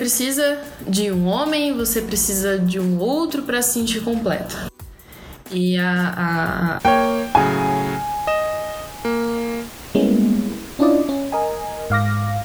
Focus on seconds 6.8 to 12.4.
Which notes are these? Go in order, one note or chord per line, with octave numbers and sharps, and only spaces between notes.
A#3 C#5 G5
A2 C#3 F#3 G#5
D#5 E7
A#3
G3 G#3 A#3 B3 C#4 E4
C#4 D4 E4 F4 D5 D#5
C#4
A#4 D#5 G#5
G#2 F5 D6 A#6